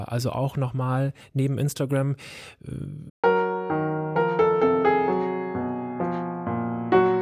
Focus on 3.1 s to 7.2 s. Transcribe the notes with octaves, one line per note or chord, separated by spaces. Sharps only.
F#3 A#4
D#3
F3 A#4
A4
C3 A4
G#4
F#3
B2
F3
A#2
F#3 F#4